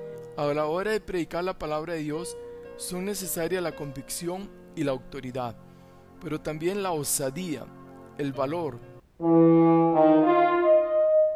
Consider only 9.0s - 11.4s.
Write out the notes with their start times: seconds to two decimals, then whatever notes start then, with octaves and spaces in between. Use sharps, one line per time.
9.21 E3
9.93 D#3
10.24 F4
10.62 D#5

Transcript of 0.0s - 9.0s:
A la hora de predicar la palabra de Dios son necesarias la convicción y la autoridad, pero también la osadía, el valor,